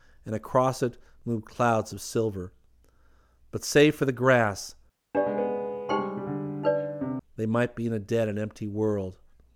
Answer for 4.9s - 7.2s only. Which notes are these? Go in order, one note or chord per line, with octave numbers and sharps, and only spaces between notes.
B3 D4 G4 D5
G#3
B3
G#3 D#4 G4 C5 G5 C6
G3
G3
D3
D#4 B4 D5
C3